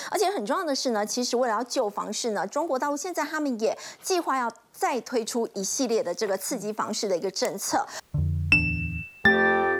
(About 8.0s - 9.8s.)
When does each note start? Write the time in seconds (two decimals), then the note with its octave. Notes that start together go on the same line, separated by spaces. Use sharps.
8.14 F2 D3
8.52 D1 E2 D4 E7
9.25 F2 A3 G4 A6